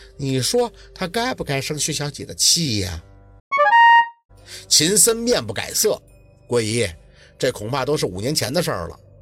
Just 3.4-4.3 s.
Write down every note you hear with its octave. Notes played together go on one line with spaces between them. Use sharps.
C#6
D5
G#5
A#5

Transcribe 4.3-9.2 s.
秦森面不改色，桂姨，这恐怕都是五年前的事儿了。